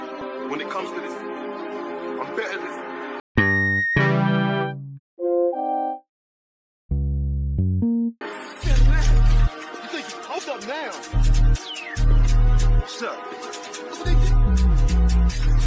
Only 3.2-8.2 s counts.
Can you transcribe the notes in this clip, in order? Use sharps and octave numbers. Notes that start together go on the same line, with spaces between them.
G2 A#6
C#3 E3 G3
G5
F4 C5
C4 D#4 D5 F#5 G5
C#2
F#2
A#3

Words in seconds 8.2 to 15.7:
You think, you hold up now. What's up?